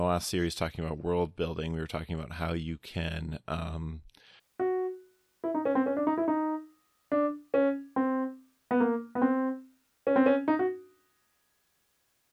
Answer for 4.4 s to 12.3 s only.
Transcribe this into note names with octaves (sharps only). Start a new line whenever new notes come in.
F#4
E4
D#4
C#4
C4
C#4
D4
D#4
E4
D#4
D4
C#4
C4
B3
A#3
B3
C4
C#4
C4
C#4
D#4
F#4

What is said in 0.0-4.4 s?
the last series talking about world building we were talking about how you can um,